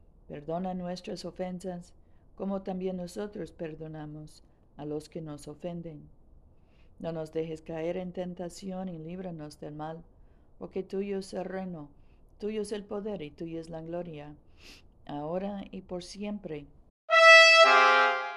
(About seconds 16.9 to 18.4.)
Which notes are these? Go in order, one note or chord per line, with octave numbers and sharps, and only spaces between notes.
E5
C4 G4 G#4 F5